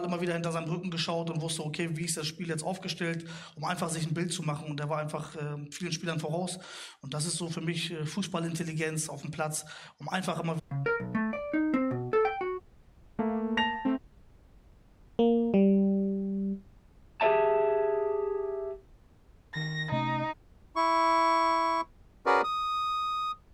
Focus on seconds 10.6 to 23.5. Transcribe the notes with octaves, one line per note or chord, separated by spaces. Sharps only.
C#3
A#4
B1
A3
D5
D#4
C4
B2
A4
G5
F#4
A3 A#3
A5 A#6 F7
A3 C4
A#3
G3
G4 G#4 A#4 C#5 E5 A5
D#3 A#6
C3 A3 C#4 D#4 D#5
E4 C#6
C#4 F#4 G#4 A#4 B4 D5
D#6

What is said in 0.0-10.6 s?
immer wieder hinter seinen Rücken geschaut und wusste, okay, wie ist das Spiel jetzt aufgestellt, um einfach sich ein Bild zu machen. Und der war einfach äh, vielen Spielern voraus. Und das ist so für mich äh, Fußballintelligenz auf dem Platz Platz, um einfach immer